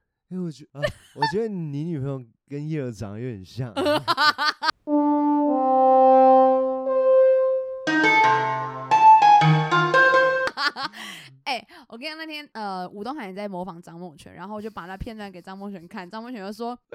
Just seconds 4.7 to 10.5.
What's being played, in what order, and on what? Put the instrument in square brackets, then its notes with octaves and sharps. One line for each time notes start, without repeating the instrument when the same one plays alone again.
[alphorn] D4
C4
C5
[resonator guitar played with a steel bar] D#4
A4
C3
A5
G#5
D#3
F4
C5
C5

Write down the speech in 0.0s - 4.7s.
哎、我觉啊，我觉得你女朋友跟叶儿长得有点像。